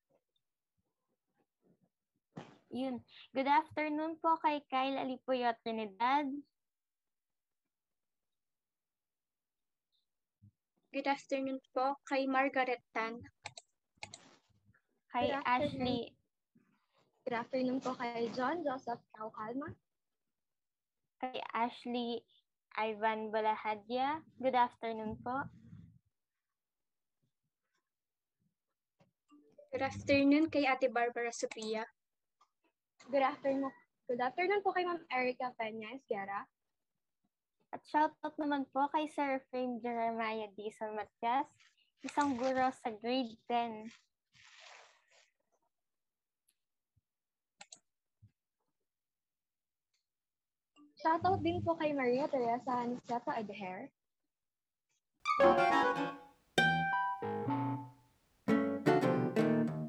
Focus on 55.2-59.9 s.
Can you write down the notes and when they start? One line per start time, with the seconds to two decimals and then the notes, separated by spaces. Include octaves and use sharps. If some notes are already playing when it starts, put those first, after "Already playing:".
55.25 D6 D#6 C#7
55.40 D#2 F#3 G#3 C4 C#4 F4 G4 C#5
55.57 F3 F#4 F5 G5
55.71 A#3 C#4 E4 G4 G#5 A#5
55.83 B4
55.96 E3 F3 C#4 D4
56.58 E2 G5
56.93 B5
57.22 G#2 G#4 A#4
57.46 B2 C#4 A5
58.48 G2 A3 C#4
58.86 E2 C#3 D4 F#4 A4 F5
59.01 C2 B2 D3 F3 G4
59.36 A#2 D#3 A3
59.67 D#2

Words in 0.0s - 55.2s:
Yun. Good afternoon po kay Kyle Alipuyo Trinidad. Good afternoon po kay Margaret Tan. Kay. Ashley. Good afternoon po kay John Joseph Calcalma. Kay Ashley Ivan Balahadya. Good afternoon po. Good afternoon kay Ate Barbara Sofia. Good afternoon. Good afternoon po kay Ma'am Erica Peña Esguera. At shoutout naman po kay Sir Frame Jeremiah Diesel Matias, isang guro sa grade 10. Shoutout din po kay Maria Teresa Aniceto Adher.